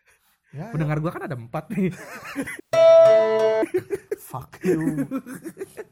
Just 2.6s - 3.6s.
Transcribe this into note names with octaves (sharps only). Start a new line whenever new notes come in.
E4
A3
A3